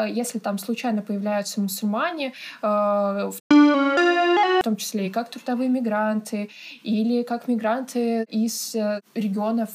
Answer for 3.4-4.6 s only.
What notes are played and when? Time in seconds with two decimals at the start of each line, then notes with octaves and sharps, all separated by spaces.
3.51 D4
3.74 C#4
3.97 F4
4.37 G#4
4.43 F#4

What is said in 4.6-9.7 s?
том числе и как трудовые мигранты, или как мигранты из э, регионов